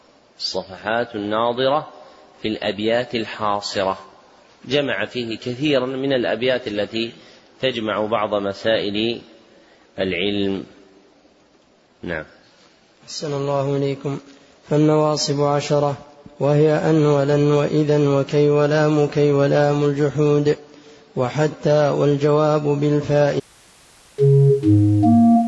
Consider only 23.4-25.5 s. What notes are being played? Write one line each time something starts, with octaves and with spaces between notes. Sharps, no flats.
C#3
G#2
A#3